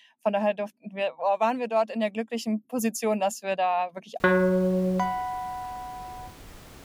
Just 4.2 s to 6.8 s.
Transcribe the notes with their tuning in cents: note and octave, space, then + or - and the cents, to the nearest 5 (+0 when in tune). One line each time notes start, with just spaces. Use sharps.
F#3 +0 C#5 -30
F#5 +0 B5 +0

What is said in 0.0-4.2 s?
Von daher durften wir, waren wir dort in der glücklichen Position, dass wir da wirklich